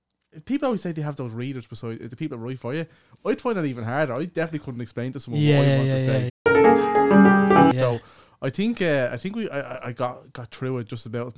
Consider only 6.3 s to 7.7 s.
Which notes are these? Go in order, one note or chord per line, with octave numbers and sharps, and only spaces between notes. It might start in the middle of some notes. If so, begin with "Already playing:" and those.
A#4
A4
A#3 G#4
G#4
G3
G4
G4
E3